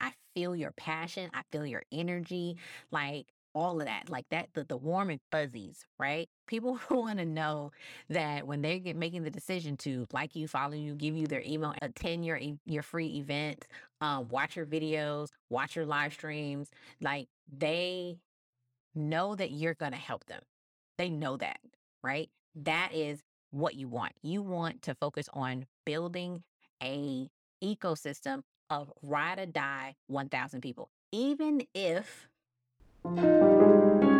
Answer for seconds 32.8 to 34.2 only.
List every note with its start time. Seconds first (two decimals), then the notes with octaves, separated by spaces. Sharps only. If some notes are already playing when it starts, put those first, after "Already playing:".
33.05 F3 F4
33.17 F4
33.23 D#4
33.41 G3 G4
33.60 G#3 G#4
34.02 C#4 C#5